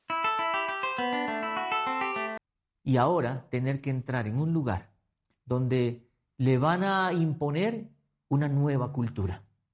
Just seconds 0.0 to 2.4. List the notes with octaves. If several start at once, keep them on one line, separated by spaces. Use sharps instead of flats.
E4
A4
E4
G4
G4
C5
B3
D4
A3
E4
F#4
A4
C4
G4
A3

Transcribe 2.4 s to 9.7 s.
y ahora tener que entrar en un lugar donde le van a imponer una nueva cultura.